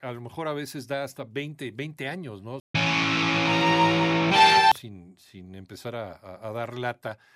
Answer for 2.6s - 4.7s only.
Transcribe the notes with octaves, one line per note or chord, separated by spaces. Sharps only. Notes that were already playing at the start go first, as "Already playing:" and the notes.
E3 C#4
A#5
G3 A#3 G5 A5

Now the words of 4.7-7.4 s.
Sin, sin empezar a, a, a dar lata